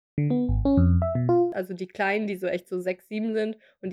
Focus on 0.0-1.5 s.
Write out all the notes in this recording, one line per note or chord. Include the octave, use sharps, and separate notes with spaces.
D3
B3
G#1
C#4
F2
E5
B2
F4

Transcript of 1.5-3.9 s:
also die Kleinen, die so echt so sechs, sieben sind und